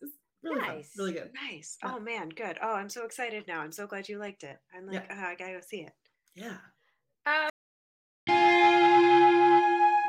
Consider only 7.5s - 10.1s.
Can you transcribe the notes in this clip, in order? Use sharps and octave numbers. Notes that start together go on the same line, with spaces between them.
F4 G#5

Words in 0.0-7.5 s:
It's really Nice. fun, really good. Nice. Yeah. Oh man, good. Oh, I'm so excited now. I'm so glad you liked it. I'm like, Yeah. oh, I gotta go see it. Yeah, Um,